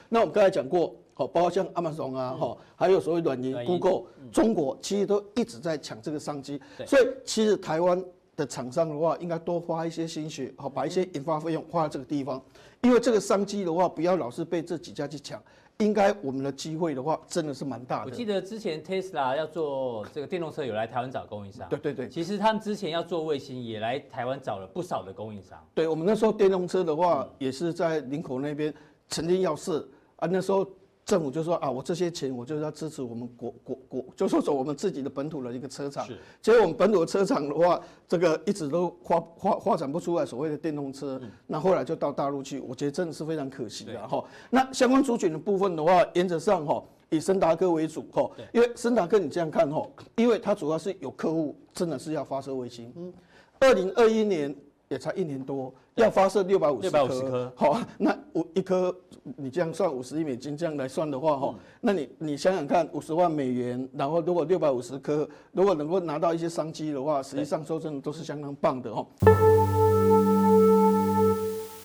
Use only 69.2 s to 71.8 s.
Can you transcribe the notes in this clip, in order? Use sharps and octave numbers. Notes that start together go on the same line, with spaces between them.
G2 A4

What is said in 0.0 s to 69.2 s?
那我们刚才讲过。好，包括像 Amazon 啊，哈，还有所谓软银、Google，中国其实都一直在抢这个商机，所以其实台湾 的厂商的话，应该多花一些心血，好，把一些研发费用花在这个地方，因为这个商机的话，不要老是被这几家去抢，应该我们的机会的话，真的是蛮大的。我记得之前 Tesla 要做这个电动车，有来台湾找供应商。对对对，其实他们之前要做卫星，也来台湾找了不少的供应商。对，我们那时候电动车的话，也是在林口那边曾经要试啊，那时候。政府就说啊，我这些钱我就是要支持我们国国国，就说走我们自己的本土的一个车厂。是，结果我们本土的车厂的话，这个一直都发发发展不出来所谓的电动车。嗯。那后来就到大陆去，我觉得真的是非常可惜的哈。那相关族群的部分的话，原则上哈，以森达科为主哈。因为森达科你这样看哈，因为它主要是有客户真的是要发射卫星。嗯。二零二一年。也才一年多，要发射六百五十颗，好，那五一颗，你这样算五十亿美金这样来算的话，哈、嗯，那你你想想看，五十万美元，然后如果六百五十颗，如果能够拿到一些商机的话，实际上说真的都是相当棒的哦。